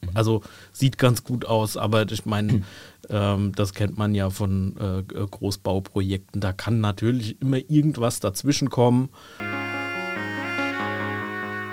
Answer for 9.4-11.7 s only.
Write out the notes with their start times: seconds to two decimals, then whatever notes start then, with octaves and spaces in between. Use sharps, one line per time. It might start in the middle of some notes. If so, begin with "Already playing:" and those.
Already playing: G#2 F4
9.53 C#4
9.74 C#4
9.95 F#3
10.16 G#2 D#4
10.37 C#4
10.44 F4
10.58 C#4
10.72 F#4
10.79 G#2
11.00 G#2
11.22 G#2
11.43 G#2